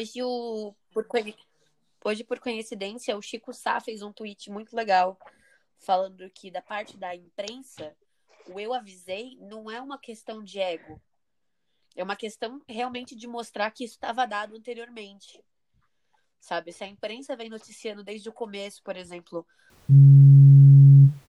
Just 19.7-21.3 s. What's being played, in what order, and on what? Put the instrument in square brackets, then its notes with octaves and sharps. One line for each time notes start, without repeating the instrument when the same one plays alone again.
[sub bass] C#3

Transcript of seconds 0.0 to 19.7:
Hoje, o, por, Hoje, por coincidência, o Chico Sá fez um tweet muito legal falando que da parte da imprensa, o eu avisei não é uma questão de ego. É uma questão realmente de mostrar que isso estava dado anteriormente. Sabe? Se a imprensa vem noticiando desde o começo, por exemplo,